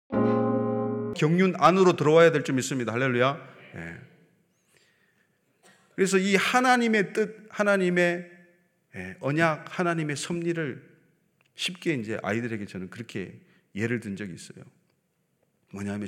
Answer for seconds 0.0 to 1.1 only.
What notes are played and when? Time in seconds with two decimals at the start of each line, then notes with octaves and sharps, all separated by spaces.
0.12 A#2 G#3 C4 C#4
0.50 C4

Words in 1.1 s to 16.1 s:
경륜 안으로 들어와야 될줄 믿습니다. 할렐루야. 예. 그래서 이 하나님의 뜻, 하나님의 예, 언약, 하나님의 섭리를 쉽게 이제 아이들에게 저는 그렇게 예를 든 적이 있어요. 뭐냐면